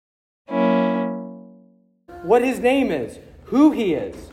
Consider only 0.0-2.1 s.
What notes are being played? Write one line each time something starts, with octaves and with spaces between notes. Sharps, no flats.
F#3 A#3 C#4 E4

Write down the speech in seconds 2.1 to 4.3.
what his name is, who he is,